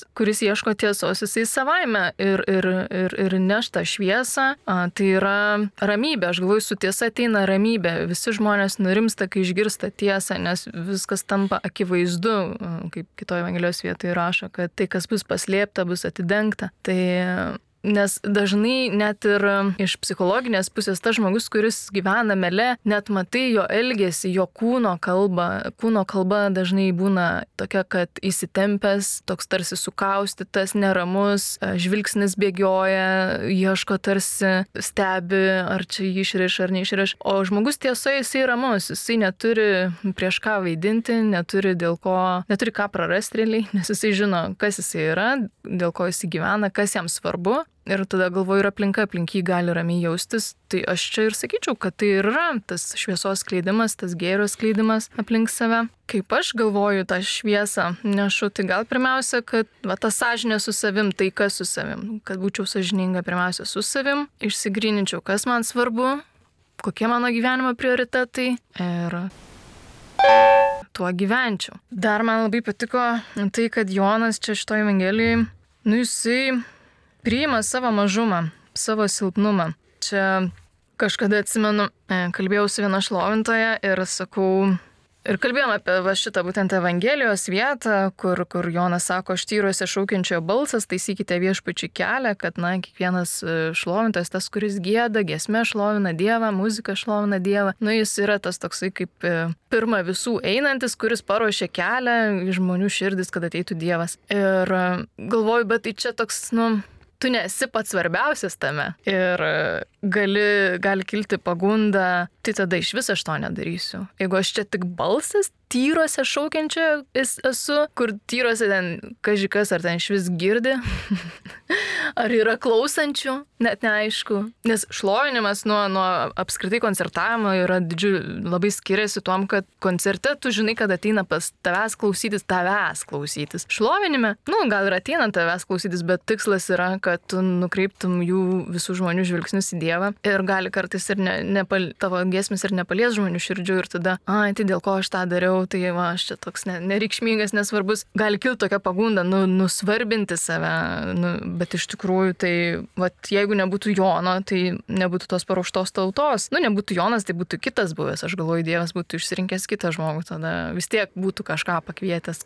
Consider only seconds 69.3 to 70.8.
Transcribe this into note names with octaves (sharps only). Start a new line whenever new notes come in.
C#5 G5 A5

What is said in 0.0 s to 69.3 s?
kuris ieško tiesos, jisai savaime ir, ir, ir, ir nešta šviesą, a, tai yra ramybė. Aš galvoju, su tiesa ateina ramybė. Visi žmonės nurimsta, kai išgirsta tiesą, nes viskas tampa akivaizdu, kaip kitoje Evangelijos vietoje rašo, kad tai, kas bus paslėpta, bus atidengta. Tai Nes dažnai net ir iš psichologinės pusės tas žmogus, kuris gyvena mele, net matai jo elgesį, jo kūno kalbą. Kūno kalba dažnai būna tokia, kad įsitempęs, toks tarsi sukaustytas, neramus, žvilgsnis bėgioja, ieško tarsi, stebi, ar čia jį išriš ar neišriš. O žmogus tiesa, jisai ramus, jisai neturi prieš ką vaidinti, neturi dėl ko, neturi ką prarasti realiai, nes jisai žino, kas jisai yra, dėl ko jisai gyvena, kas jam svarbu Ir tada galvoju, ir aplinka aplink jį gali ramiai jaustis. Tai aš čia ir sakyčiau, kad tai ir yra tas šviesos skleidimas, tas gėrio skleidimas aplink save. Kaip aš galvoju tą šviesą nešu, tai gal pirmiausia, kad va, ta sąžinė su savim, tai kas su savim, kad būčiau sąžininga pirmiausia su savim, išsigryninčiau, kas man svarbu, kokie mano gyvenimo prioritetai ir